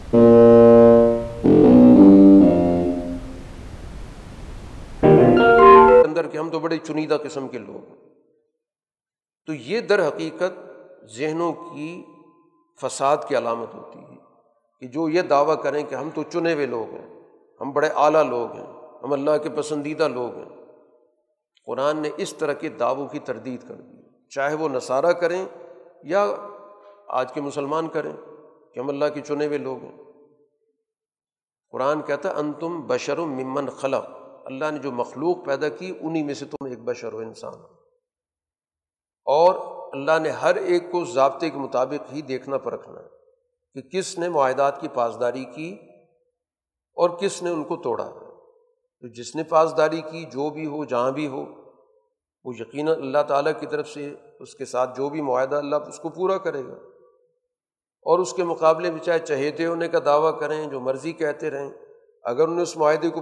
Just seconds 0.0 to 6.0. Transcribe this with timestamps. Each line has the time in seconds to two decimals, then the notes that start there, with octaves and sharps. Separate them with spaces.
0.14 A#2
1.44 F1
1.64 B1
1.95 G2
2.40 F2
5.03 A#2 D#3 G3
5.18 B2 F3
5.37 A#3 F6
5.58 G4 C6
5.75 A5
5.88 B4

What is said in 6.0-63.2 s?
اندر کہ ہم تو بڑے چنیدہ قسم کے لوگ ہیں۔ تو یہ در حقیقت ذہنوں کی فساد کی علامت ہوتی ہے کہ جو یہ دعویٰ کریں کہ ہم تو چنے ہوئے لوگ ہیں، ہم بڑے اعلیٰ لوگ ہیں۔ ہم اللہ کے پسندیدہ لوگ ہیں۔ قرآن نے اس طرح کے دعووں کی تردید کر دی۔ چاہے وہ نصارہ کریں یا آج کے مسلمان کریں، کہ ہم اللہ کے چنے ہوئے لوگ ہیں۔ قرآن کہتا ہے ان تم بشر ممن خلق۔ اللہ نے جو مخلوق پیدا کی انہیں میں سے تم ایک بشر ہو انسان ہو۔ اور اللہ نے ہر ایک کو ضابطے کے مطابق ہی دیکھنا پرکھنا ہے کہ کس نے معاہدات کی پاسداری کی اور کس نے ان کو توڑا تو جس نے پاسداری کی، جو بھی ہو، جہاں بھی ہو، وہ یقیناً اللہ تعالیٰ کی طرف سے اس کے ساتھ جو بھی معاہدہ اللہ اس کو پورا کرے گا۔ اور اس کے مقابلے میں چاہے چہیتے ہونے کا دعویٰ کریں، جو مرضی کہتے رہیں، اگر انہوں نے اس معاہدے کو